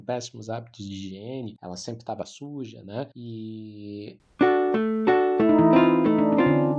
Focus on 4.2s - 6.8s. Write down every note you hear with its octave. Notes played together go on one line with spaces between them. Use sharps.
D4 F#4 A4
A3
D4 F#4 A4
A3 E4
D#4
E3 E4
C4 F4
A3 D#4
D4
C#4
C4 F4
D3 D4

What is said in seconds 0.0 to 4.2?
péssimos hábitos de higiene, ela sempre estava suja, né, e